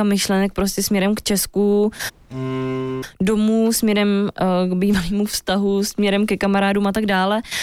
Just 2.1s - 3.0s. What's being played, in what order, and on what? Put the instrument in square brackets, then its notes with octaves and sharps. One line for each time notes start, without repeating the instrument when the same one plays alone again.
[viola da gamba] C3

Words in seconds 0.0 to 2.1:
a myšlenek prostě směrem k Česku,